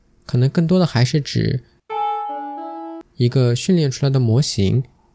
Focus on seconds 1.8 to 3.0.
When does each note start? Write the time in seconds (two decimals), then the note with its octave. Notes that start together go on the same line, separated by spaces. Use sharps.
1.90 A4 G#5 A5
2.29 D4
2.57 E4